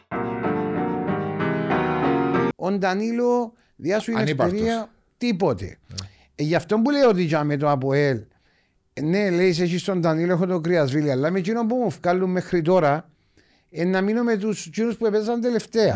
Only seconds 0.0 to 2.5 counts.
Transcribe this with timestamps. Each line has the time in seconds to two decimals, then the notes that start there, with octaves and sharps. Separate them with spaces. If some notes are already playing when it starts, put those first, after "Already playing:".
0.11 C2 A#2 F#3 A#3
0.43 G2 D3 F3 A3
0.75 F2 D3 F#3 A#3
1.07 G#2 D#3 G3
1.39 C3 E3 G#3
1.70 D#2 D#3 F#3 B3
2.02 C#3 F#3 A#3 C#4 F4
2.34 C3 F3 A#3 C#4